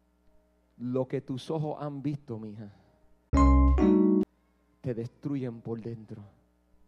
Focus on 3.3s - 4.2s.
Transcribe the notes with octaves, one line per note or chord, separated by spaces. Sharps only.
C2 C#4 D#5 C6
G3 A3 D4 D#4 F#4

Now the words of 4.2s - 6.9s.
te destruyen por dentro.